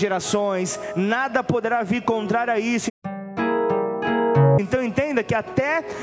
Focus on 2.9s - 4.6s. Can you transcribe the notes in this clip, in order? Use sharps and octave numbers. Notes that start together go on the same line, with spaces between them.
G3
A#3 E4 G#4
G3
A#3 E4 G#4
C#3